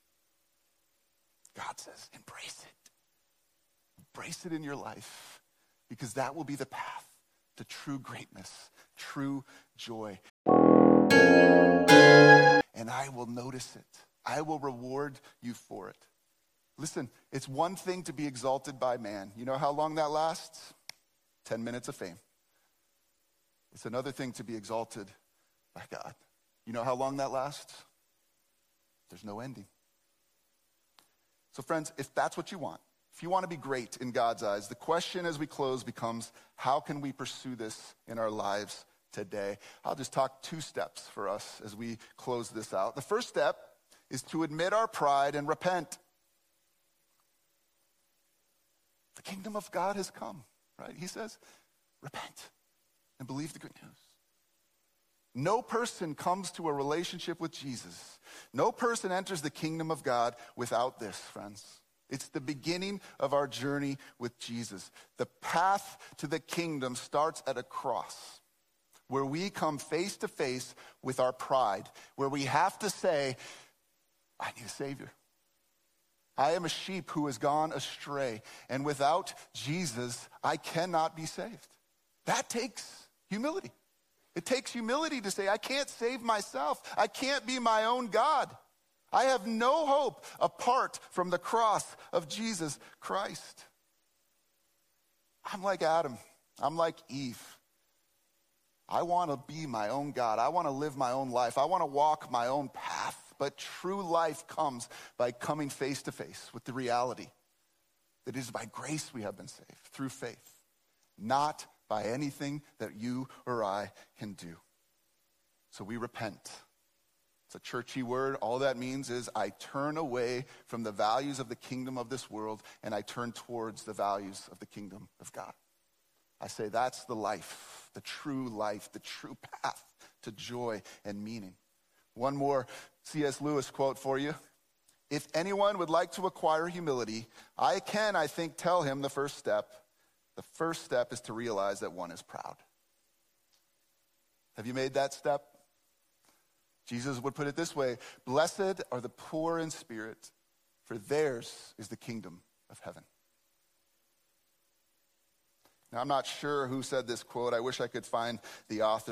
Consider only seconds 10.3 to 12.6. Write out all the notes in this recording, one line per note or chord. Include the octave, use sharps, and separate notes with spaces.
E1 F#5 C#6
F2 C#4 A#4 A5 G#6
D3 D4 F4 B4 C5 F5 G#5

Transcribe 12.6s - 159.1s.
And I will notice it. I will reward you for it. Listen, it's one thing to be exalted by man. You know how long that lasts? 10 minutes of fame. It's another thing to be exalted by God. You know how long that lasts? There's no ending. So, friends, if that's what you want, if you want to be great in God's eyes, the question as we close becomes how can we pursue this in our lives today? I'll just talk two steps for us as we close this out. The first step is to admit our pride and repent. The kingdom of God has come, right? He says, repent and believe the good news. No person comes to a relationship with Jesus. No person enters the kingdom of God without this, friends. It's the beginning of our journey with Jesus. The path to the kingdom starts at a cross where we come face to face with our pride, where we have to say, I need a Savior. I am a sheep who has gone astray, and without Jesus, I cannot be saved. That takes humility. It takes humility to say, I can't save myself. I can't be my own God. I have no hope apart from the cross of Jesus Christ. I'm like Adam. I'm like Eve. I want to be my own God. I want to live my own life. I want to walk my own path. But true life comes by coming face to face with the reality that it is by grace we have been saved, through faith, not by anything that you or I can do. So we repent. It's a churchy word. All that means is I turn away from the values of the kingdom of this world and I turn towards the values of the kingdom of God. I say that's the life, the true life, the true path to joy and meaning. One more C.S. Lewis quote for you. If anyone would like to acquire humility, I can, I think, tell him the first step the first step is to realize that one is proud. Have you made that step? Jesus would put it this way Blessed are the poor in spirit, for theirs is the kingdom of heaven. Now, I'm not sure who said this quote. I wish I could find the author.